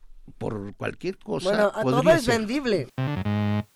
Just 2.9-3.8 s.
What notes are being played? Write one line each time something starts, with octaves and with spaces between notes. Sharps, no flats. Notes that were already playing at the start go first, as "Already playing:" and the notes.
C3
D3
F#2
G#2